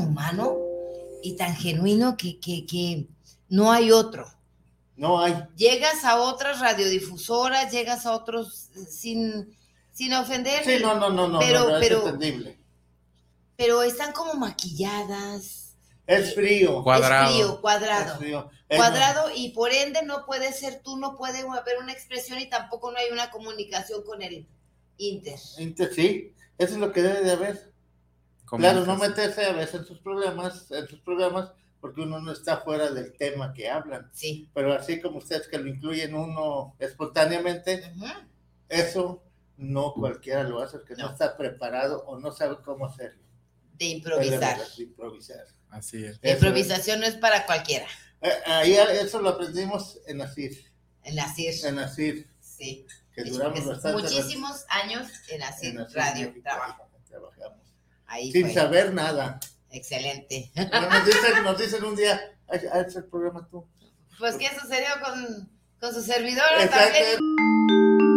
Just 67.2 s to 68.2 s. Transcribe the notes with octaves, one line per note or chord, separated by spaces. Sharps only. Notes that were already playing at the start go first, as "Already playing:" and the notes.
Already playing: D#4
A3
G4
D4